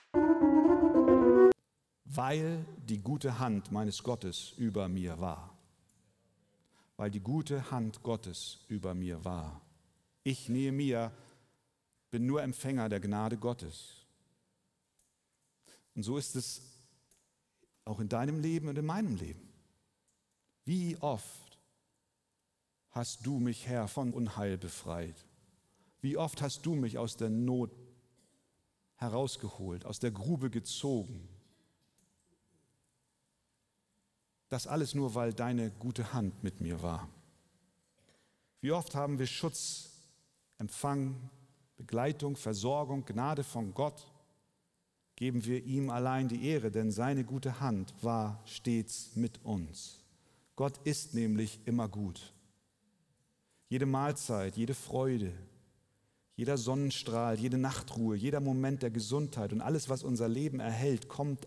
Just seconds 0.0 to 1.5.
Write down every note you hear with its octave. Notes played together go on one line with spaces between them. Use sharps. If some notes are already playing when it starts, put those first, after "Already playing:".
D4 F4
D#4
E4
C#4 D#4
D#4
E4
D4 F4
D4 E4
C4 E4
C4 F4
B3 F4
F#4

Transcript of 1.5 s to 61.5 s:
Weil die gute Hand meines Gottes über mir war. Weil die gute Hand Gottes über mir war. Ich, Nehemiah, bin nur Empfänger der Gnade Gottes. Und so ist es auch in deinem Leben und in meinem Leben. Wie oft hast du mich, Herr, von Unheil befreit? Wie oft hast du mich aus der Not herausgeholt, aus der Grube gezogen? Das alles nur, weil deine gute Hand mit mir war. Wie oft haben wir Schutz empfangen, Begleitung, Versorgung, Gnade von Gott? Geben wir ihm allein die Ehre, denn seine gute Hand war stets mit uns. Gott ist nämlich immer gut. Jede Mahlzeit, jede Freude, jeder Sonnenstrahl, jede Nachtruhe, jeder Moment der Gesundheit und alles, was unser Leben erhält, kommt